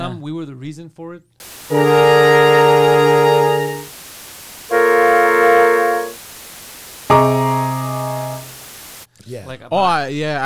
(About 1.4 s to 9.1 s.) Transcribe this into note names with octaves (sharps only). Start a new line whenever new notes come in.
D3 G#4 A#4 A#5
A#3 F4 A4 A#4 C5 C#5
C3 G#4 D#5 A#5 C#6 D6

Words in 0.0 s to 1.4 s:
some, we were the reason for it.